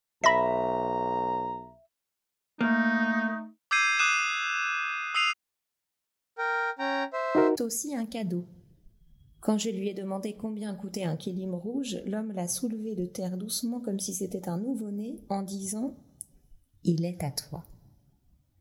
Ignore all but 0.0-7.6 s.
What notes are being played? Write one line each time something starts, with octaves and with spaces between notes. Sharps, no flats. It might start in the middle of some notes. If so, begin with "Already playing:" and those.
B1 E5 A#5 B5 A#6 B6
A3 A#3 D#4
D6 E6 G6 G#6 C7 D#7
D6 D#6 F#6 C7 D#7 E7
D#6 E6 C7 D#7 F7
A#4 G5
C#4 G5 A#5
C5 E5
D#4 F#4 A#4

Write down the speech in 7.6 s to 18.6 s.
aussi un cadeau. Quand je lui ai demandé combien coûtait un kilim rouge, l'homme l'a soulevé de terre doucement comme si c'était un nouveau-né en disant Il est à toi.